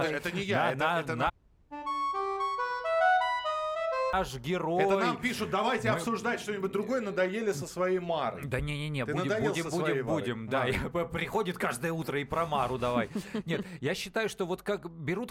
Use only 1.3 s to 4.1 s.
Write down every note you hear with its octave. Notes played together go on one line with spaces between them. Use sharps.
D4
C#6
G4
C#6
B4
E5
F#5
B5
D#5
E5
C5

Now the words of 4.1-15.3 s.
наш герой. Это нам пишут, давайте Мы- обсуждать что-нибудь другое, надоели со своей Марой. Да не-не-не, будем, будем, будем, будем. Да, п- приходит каждое утро и про Мару давай. Нет, я считаю, что вот как берут